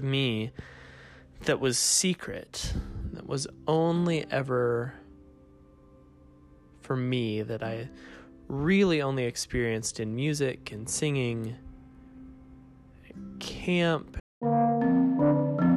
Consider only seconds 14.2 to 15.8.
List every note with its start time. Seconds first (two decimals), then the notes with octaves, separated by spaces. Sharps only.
14.43 D3 A#3
14.81 F3 C4
15.20 D3 D4
15.58 F3 C4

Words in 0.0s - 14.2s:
me that was secret, that was only ever for me that I really only experienced in music and singing, at camp,